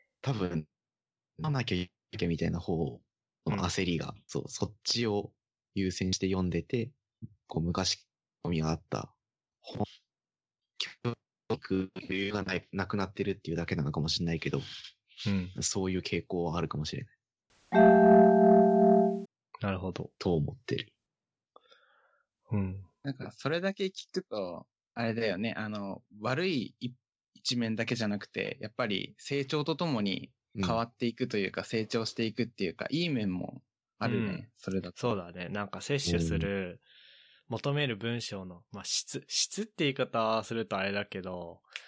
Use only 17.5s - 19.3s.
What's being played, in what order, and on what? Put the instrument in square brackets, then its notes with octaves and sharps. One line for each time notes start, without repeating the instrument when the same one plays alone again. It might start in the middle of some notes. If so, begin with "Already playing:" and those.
[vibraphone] F#3 G#3 A3 G4 E5 F5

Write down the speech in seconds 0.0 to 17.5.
多分、読まなきゃいけないみたいな方の焦りが、そう、そっちを優先して読んでて、こう昔興味があった本、教育余裕がない、なくなってるっていうだけなのかもしれないけど、うん。そういう傾向はあるかもしれない。